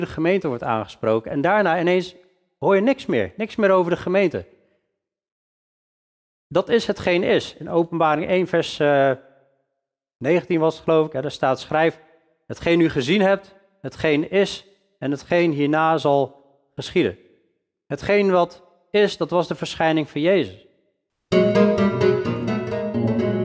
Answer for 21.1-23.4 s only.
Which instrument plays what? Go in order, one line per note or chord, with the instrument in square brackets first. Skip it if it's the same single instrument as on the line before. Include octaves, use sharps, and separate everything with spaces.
[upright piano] A#2 [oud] F#3 G#3
[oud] G#3 A#3
[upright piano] B2 [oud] G3 A3
[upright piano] B2
C3
[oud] F#3 G#3
[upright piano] B2
[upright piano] A#2 [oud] D#3 F3
[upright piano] A#2
[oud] A3 B3
[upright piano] B2
[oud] A3
G#3 A#3
[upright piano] A#2 [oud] G#3
[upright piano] A2 [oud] A3
[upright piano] A#2
[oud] F#3 G#3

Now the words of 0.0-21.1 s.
de gemeente wordt aangesproken en daarna ineens hoor je niks meer. Niks meer over de gemeente. Dat is hetgeen is. In openbaring 1 vers uh, eh, 19 was het geloof ik, daar staat schrijf, hetgeen u gezien hebt, hetgeen is en hetgeen hierna zal geschieden. Hetgeen wat is, dat was de verschijning van Jezus.